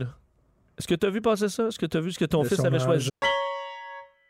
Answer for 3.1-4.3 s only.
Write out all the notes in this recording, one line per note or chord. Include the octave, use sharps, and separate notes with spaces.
C#5 A#5 B6 F#7 G7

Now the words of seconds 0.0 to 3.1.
là. Est-ce que tu as vu passer ça? Est-ce que tu as vu ce que ton De fils avait choisi?